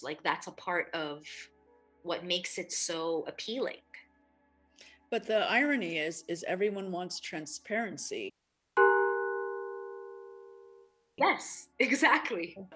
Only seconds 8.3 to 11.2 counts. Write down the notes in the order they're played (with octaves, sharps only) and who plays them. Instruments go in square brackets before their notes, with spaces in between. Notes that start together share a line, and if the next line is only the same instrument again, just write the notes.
[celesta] G4 A#4 G#5 A#5 C6 F#6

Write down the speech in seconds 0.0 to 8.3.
Like that's a part of what makes it so appealing. But the irony is, is everyone wants transparency.